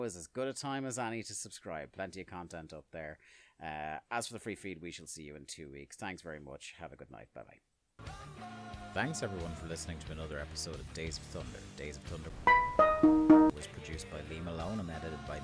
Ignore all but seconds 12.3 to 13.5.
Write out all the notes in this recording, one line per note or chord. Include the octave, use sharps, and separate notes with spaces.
B5
D#5
D#4
D#4